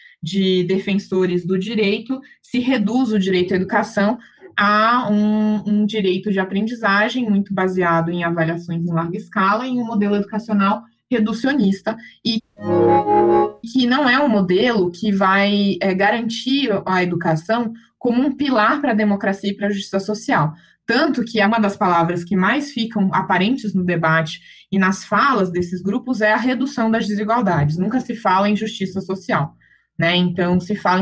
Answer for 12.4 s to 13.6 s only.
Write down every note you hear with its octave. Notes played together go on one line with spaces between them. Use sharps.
G#2 F3 G#3 D#5
C#5
A#4
G#4 C#5
A#2 G#3 D#4 G#4
G#4 C#5